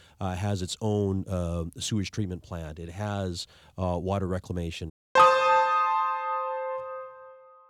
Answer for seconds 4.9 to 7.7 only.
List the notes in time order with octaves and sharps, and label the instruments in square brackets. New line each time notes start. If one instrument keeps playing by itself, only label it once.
[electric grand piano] C5 A5 D#6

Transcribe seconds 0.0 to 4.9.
uh, has its own uh, sewage treatment plant. It has uh, water reclamation.